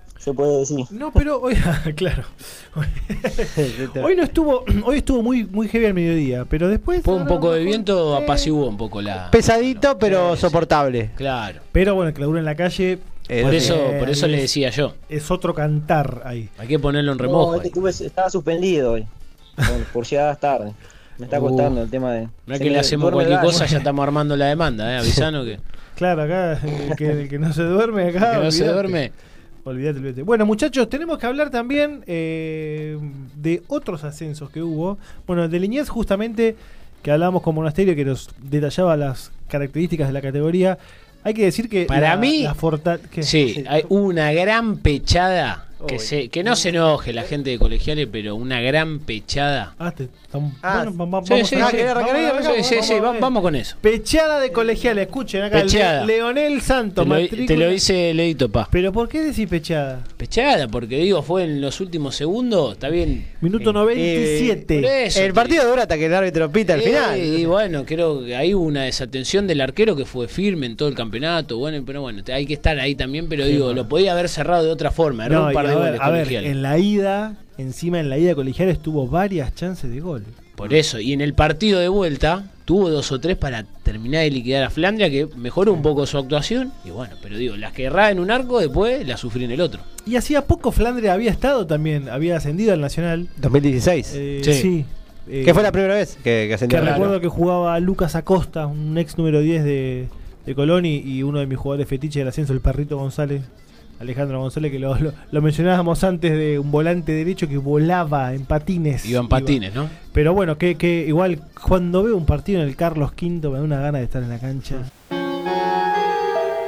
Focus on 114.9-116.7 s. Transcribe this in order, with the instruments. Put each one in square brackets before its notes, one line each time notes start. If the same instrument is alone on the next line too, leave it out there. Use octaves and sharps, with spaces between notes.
[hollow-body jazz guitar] F3 [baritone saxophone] C#4
[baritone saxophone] F#3 [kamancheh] F#4 A4 [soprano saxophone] G#5
[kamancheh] G4 A#4 [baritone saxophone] G#4
[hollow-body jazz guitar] E5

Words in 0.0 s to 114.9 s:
se puede decir. No, pero hoy, claro. Hoy no estuvo, hoy estuvo muy, muy heavy al mediodía, pero después. Fue un poco de viento, Eh, apaciguó un poco la. Pesadito, pero soportable. Claro. Pero bueno, el clausura en la calle. Eh, Por eso, eh, por eso le decía yo. Es otro cantar ahí. Hay que ponerlo en No, remojo. es que ahí. tuve- estaba suspendido hoy, por, por llegadas tarde. Me está Uh. costando el tema de... No es se que le hacemos el cualquier cosa, ya estamos armando la demanda, ¿eh? Avisano que, Claro, acá el que, el que no se duerme acá. que no se duerme. Olvídate, olvídate. Bueno, muchachos, tenemos que hablar también eh, de otros ascensos que hubo. Bueno, de Liniers, justamente, que hablábamos con Monasterio, que nos detallaba las características de la categoría. Hay que decir que. Para la- mí. Sí, hay una gran pechada. Que, se, que no se enoje la gente de colegiales, pero una gran pechada. Ah, te- tam- Ah, bueno, vamos con eso. Pechada de colegiales, escuchen acá. Pechada. Le- Leonel Santos, Te lo, matrícula- te lo dice Leito Pa. Pero ¿por qué decís pechada? Pechada, porque digo, fue en los últimos segundos, está bien. Minuto Eh, 97. por eso, El partido dura hasta que el árbitro pita al Eh, final. Y bueno, creo que hay una desatención del arquero que fue firme en todo el campeonato. Bueno, pero bueno, hay que estar ahí también, pero digo, lo podía haber cerrado de otra forma. Era No, un y par de a ver, a en la ida, encima en la ida colegiales tuvo varias chances de gol. Por eso, y en el partido de vuelta tuvo dos o tres para terminar de liquidar a Flandria, que mejoró un poco su actuación. Y bueno, pero digo, las que erraba en un arco, después las sufrí en el otro. Y hacía poco Flandre había estado también, había ascendido al Nacional. 2016. Eh, Sí. sí. eh, que fue la primera vez que, que que ascendió. recuerdo que jugaba Lucas Acosta, un ex número 10 de, de Colón y, y uno de mis jugadores fetiche del ascenso, el Perrito González, Alejandro González, que lo, lo- lo mencionábamos antes de un volante derecho que volaba en patines. Iba. patines, ¿no? Pero bueno, que, que igual cuando veo un partido en el Carlos V me da una gana de estar en la cancha.